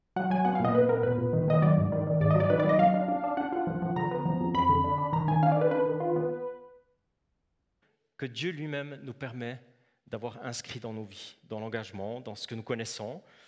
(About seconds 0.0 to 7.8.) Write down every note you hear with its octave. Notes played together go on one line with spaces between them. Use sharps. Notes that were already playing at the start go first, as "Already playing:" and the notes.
F#3 F#5
F#3 G#5
B3 F#5
F5
A#2
D#5
A#2 B4
B3 A#4
A#2 B4
A#2
D#3
D#3 D#5
F#3 D5
G#2
D#3
D#3
G#2 D5
D#5
F#3 D5
D#3 B4
D5
F#3 D#5
F#3 F5
D4
D4
D4
D4 F#5
F4
F3
F3
D3 A#5
B3
F3
F2
F2 B5
D3
D4
D4
D#3 A#5
D#3 G#5
D4 F5
D5
D#3 B4
D4 B4
D#3
F4
B3